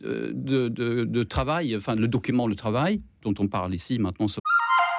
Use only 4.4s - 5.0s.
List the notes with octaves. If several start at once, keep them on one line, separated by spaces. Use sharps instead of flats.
D#6
F6
A#5
C6
F5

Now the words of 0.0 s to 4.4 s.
de, de- de travail, enfin le document de travail dont on parle ici maintenant ce